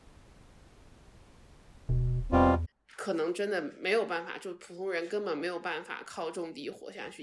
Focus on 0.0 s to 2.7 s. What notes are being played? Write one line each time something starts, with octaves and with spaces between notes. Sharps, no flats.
D1 B2
E2 B2 G3 C4 F4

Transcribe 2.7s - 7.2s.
可能真的没有办法，就普通人根本没有办法靠种地活下去。